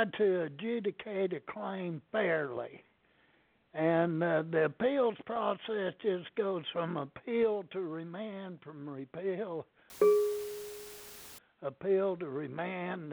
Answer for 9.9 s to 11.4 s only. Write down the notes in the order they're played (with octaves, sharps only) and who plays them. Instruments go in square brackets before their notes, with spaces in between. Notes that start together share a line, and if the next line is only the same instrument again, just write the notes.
[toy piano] G#4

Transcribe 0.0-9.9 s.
to adjudicate a claim fairly. And uh, the appeals process just goes from appeal to remand, from repeal,